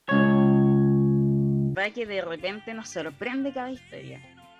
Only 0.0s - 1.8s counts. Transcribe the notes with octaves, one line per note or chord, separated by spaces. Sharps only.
C#2 C#5